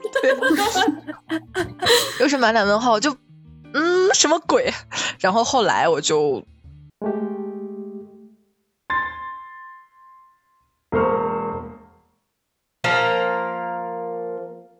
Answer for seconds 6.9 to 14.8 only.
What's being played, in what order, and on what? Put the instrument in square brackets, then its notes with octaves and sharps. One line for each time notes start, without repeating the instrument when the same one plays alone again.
[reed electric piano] G#3 A3 G4
[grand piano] C6 A6
E1 A#3 C5 C#6 F6
[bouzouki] F3 A#3 A#4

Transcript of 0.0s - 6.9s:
对，又是满脸问号，就嗯，什么鬼？然后后来我就。